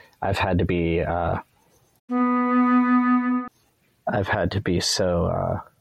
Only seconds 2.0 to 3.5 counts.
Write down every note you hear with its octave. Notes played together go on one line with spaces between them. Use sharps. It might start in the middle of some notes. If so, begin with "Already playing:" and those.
B3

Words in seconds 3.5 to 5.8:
I've had to be so uh,